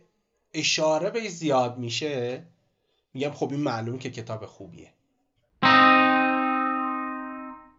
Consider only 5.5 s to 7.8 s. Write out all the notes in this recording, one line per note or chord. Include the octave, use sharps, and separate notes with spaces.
C4 D#4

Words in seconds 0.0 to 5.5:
اشاره به زیاد میشه میگم خب این معلومه که کتاب خوبیه.